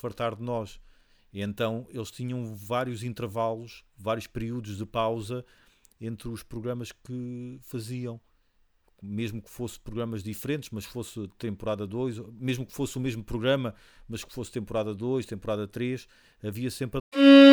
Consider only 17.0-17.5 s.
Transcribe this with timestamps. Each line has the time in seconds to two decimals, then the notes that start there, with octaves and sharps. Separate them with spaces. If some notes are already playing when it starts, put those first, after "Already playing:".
17.16 C#4